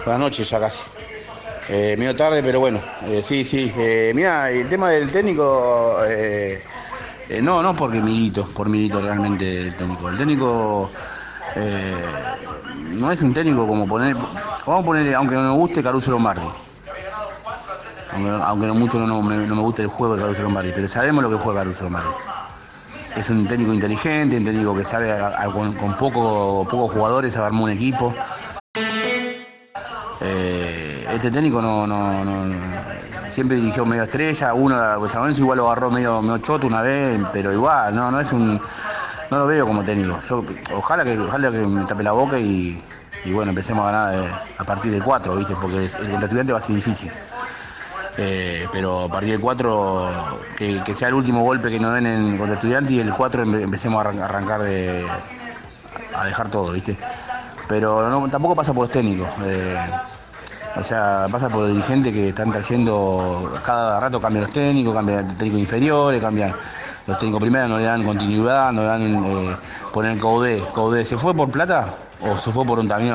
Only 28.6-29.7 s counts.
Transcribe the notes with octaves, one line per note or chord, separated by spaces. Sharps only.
A3
A3
B3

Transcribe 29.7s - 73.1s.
Eh, este técnico no, no, no- siempre dirigió medio estrella, uno Lorenzo igual lo agarró medio, medio choto una vez, pero igual, no, no es un. No lo veo como técnico. Ojalá que ojalá que me tape la boca y, y bueno, empecemos a ganar eh, a partir del 4, ¿viste? Porque el, estudiante va a ser difícil. Eh, pero a partir del 4, que, sea el último golpe que nos den en, contra estudiante y el 4 empe- empecemos a arran- arrancar de. a dejar todo, ¿viste? Pero tampoco pasa por los técnicos. eh, o sea, pasa por los dirigentes que están trayendo, cada rato cambian los técnicos, cambian técnicos inferiores, cambian los técnicos primeros, no le dan continuidad, no le dan, eh, ponen Caudé. Caudé, ¿se fue por plata? ¿O se fue por un también,